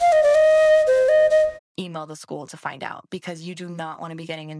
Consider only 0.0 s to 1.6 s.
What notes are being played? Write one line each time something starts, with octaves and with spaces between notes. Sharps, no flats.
F5
D#5
D5
D#5
C5
D#5
D#5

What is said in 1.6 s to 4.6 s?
email the school to find out because you do not want to be getting in